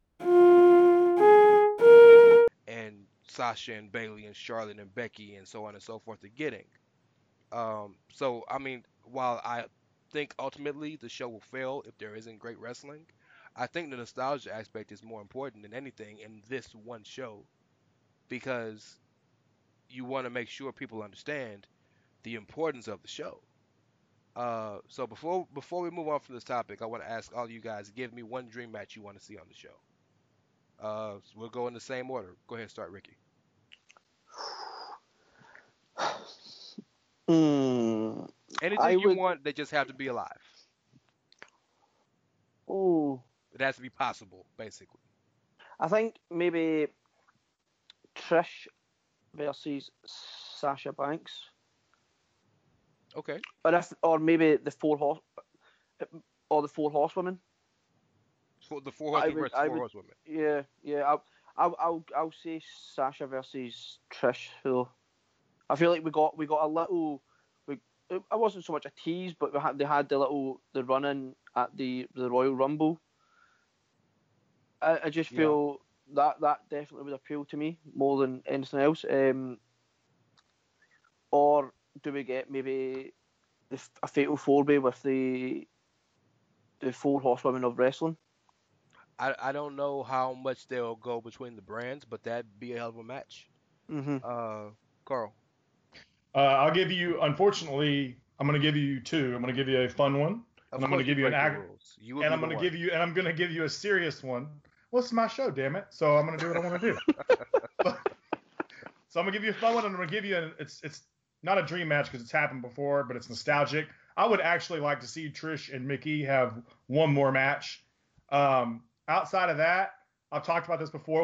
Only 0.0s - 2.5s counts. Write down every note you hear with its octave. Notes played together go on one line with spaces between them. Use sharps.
F4
G#4
A#4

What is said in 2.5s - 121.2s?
and Sasha and Bayley and Charlotte and Becky and so on and so forth are getting. Um, so I mean, while I think ultimately the show will fail if there isn't great wrestling, I think the nostalgia aspect is more important than anything in this one show because you want to make sure people understand the importance of the show. Uh, so before before we move on from this topic, I want to ask all you guys, give me one dream match you want to see on the show. Uh, so we'll go in the same order. Go ahead, and start, Ricky. Hmm. Anything you want, they just have to be alive. Oh, It has to be possible, basically. I think maybe Trish versus Sasha Banks, Okay. or if, or maybe the four horse, or the four horsewomen. For the four I horsemen would- versus four would- horsewomen. Yeah, yeah. I'll, I'll, I'll, I'll say Sasha versus Trish. So I feel like we got, we got a little. We, it wasn't so much a tease, but we had, they had the little, the run in at the the Royal Rumble. I, I just Yeah. feel that that definitely would appeal to me more than anything else. Um, or do we get maybe the, f- a fatal four way with the the four horsewomen of wrestling? I, I don't know how much they'll go between the brands, but that'd be a hell of a match. Mm-hmm. Uh, Karl. Uh, I'll give you. Unfortunately, I'm going to give you two. I'm going to give you a fun one, Of And I'm gonna give you an break the ag- rules. You and I'm going to give you, and I'm going to give you a serious one. Well, is my show, damn it. So I'm going to do what I want to do. so I'm going to give you a fun one, and I'm going to give you. An, it's it's not a dream match because it's happened before, but it's nostalgic. I would actually like to see Trish and Mickie have one more match. Um, outside of that, I've talked about this before.